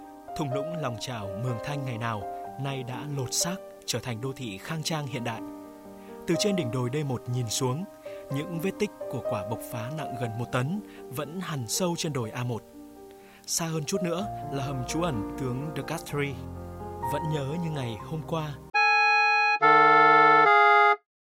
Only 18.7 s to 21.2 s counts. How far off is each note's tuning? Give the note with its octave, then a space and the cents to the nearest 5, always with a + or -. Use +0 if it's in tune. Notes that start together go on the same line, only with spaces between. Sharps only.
A4 +0 G#5 +0
D#3 -25 A4 +0 F5 +0
G#4 +0 F5 +0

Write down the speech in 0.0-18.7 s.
thung lũng lòng trào Mường Thanh ngày nào nay đã lột xác trở thành đô thị khang trang hiện đại. Từ trên đỉnh đồi D1 nhìn xuống, những vết tích của quả bộc phá nặng gần một tấn vẫn hằn sâu trên đồi A1 Xa hơn chút nữa là hầm trú ẩn tướng De Castries. Vẫn nhớ như ngày hôm qua